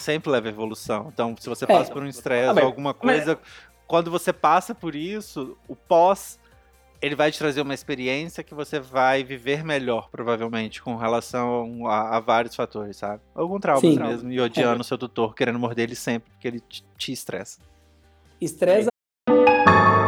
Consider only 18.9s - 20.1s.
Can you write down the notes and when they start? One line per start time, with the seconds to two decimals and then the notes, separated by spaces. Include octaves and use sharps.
19.27 B3 D4
19.47 G#5 D#7
19.66 G#1 F#2 A4 C#6 D#6 A6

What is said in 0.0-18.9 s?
sempre leva evolução. Então, se você passa por um estresse Ah, mas- ou alguma coisa, quando você passa por isso, o pós, ele vai te trazer uma experiência que você vai viver melhor, provavelmente, com relação a, a vários fatores, sabe? Algum trauma Sim. mesmo, e odiando o seu tutor, querendo morder ele sempre, porque ele te, te estressa. estresse